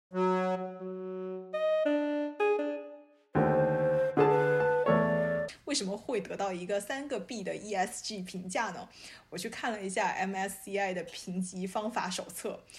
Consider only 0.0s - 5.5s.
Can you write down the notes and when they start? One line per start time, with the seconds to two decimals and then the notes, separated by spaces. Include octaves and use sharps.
0.13 F#3
0.80 F#3
1.54 D#5
1.86 D4
2.40 G#4
2.59 D4
3.35 D#2 D3 A3 C5
4.17 D3 G#4 A4 A5
4.29 B4
4.60 A5
4.86 E2 A3 C#5 D5